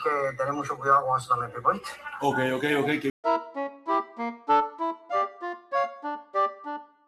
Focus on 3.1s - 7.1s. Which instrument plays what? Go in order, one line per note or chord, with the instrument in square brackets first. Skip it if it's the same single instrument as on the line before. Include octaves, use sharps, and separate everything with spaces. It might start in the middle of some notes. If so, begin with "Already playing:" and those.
[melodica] E4 A#4 E5
C#4
E4 G4
A#3
D4 A4
E4
G4 D5 F5
F4
C#5 F5
D4
G4 D5
D4